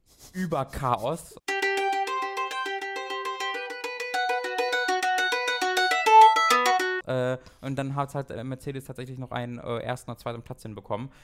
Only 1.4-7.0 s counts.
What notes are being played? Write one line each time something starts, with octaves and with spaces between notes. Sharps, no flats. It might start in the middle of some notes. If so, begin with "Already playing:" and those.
G4
G4
G5
G4
C5
G4
C5
G5
G4
G4
C5
G4
C5
G4
B4
B4
B4
B4
F#5
B4
F#4
B4
F#5
F#4
F#4
F#5
B4
F#5
F#4
F#5
E5
A4
E5
E5
B3
F#4
F#4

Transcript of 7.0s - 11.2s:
Äh, und dann hat halt äh, Mercedes tatsächlich noch einen äh, ersten oder zweiten Platz hinbekommen.